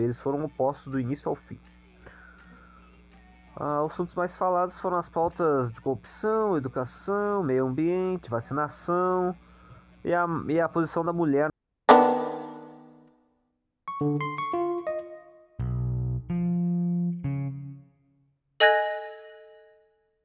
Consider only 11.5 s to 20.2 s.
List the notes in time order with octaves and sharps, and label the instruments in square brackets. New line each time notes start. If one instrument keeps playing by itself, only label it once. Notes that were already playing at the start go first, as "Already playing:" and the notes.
[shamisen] D#3 B3 D4
[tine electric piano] C#6
D3
C6
C#6
F4
D#5
[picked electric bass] B1
F3
C#3
[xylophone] A4 D#5 G#5 F#6 G#6 A#6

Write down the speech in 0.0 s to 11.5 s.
eles foram opostos do início ao fim. Os assuntos mais falados foram as pautas de corrupção, educação, meio ambiente, vacinação e a, e a posição da mulher